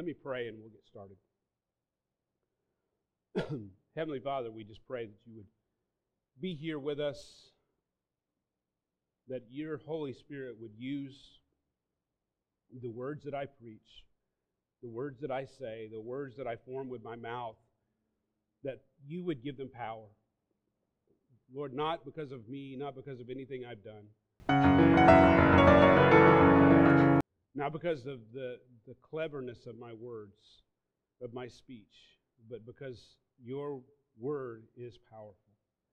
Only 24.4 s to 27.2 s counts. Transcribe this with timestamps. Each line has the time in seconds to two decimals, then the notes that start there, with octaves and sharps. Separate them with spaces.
24.49 C#3 F#5
24.64 F#2
24.78 E3
24.93 F#1 F#5
25.08 F#2 E5
25.23 F#1
25.38 F#1
25.52 F#2
25.58 C#5
25.67 F#2 D5
25.82 F#2 C#5
25.96 C#3 B4
26.11 E3 A4
26.26 E3
26.41 F#2
26.56 C#3
26.70 E3
26.85 C#3
27.00 C#3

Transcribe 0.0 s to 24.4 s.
Let me pray and we'll get started. Heavenly Father, we just pray that you would be here with us that your Holy Spirit would use the words that I preach, the words that I say, the words that I form with my mouth, that you would give them power. Lord, not because of me, not because of anything I've done,